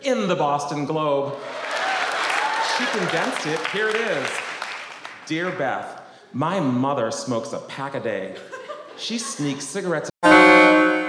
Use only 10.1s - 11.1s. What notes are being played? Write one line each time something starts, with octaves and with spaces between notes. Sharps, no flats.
F3 F#3 D#4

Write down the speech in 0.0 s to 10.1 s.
in the Boston Globe. She condensed it. Here it is. Dear Beth, my mother smokes a pack a day. She sneaks cigarettes